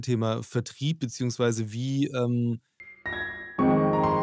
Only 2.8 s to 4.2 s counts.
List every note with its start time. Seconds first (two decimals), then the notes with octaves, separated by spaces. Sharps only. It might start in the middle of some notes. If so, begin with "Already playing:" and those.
Already playing: C7
3.06 A#6
3.13 G#6
3.58 F2 D#3 G#3 C4 C#6
3.93 A#5
4.04 C6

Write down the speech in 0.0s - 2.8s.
Thema Vertrieb, beziehungsweise wie ähm,